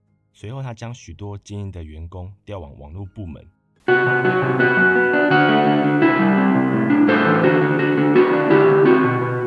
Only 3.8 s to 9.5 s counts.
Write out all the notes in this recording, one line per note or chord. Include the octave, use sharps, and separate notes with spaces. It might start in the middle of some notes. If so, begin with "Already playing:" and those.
C3 F#4
C3
F#3 F#4
C3
B3 F#4
F#2
B3
D4
D3 F#4
A3
D3
D3
C3 E4
G3
C4
C3
A2
D4
A2 A4 C5
E3
D3 F#4
D3
D3 F#4
D3
B3 F#4
D4
D3 E4 G4
D3
C4 F#4
B2
B2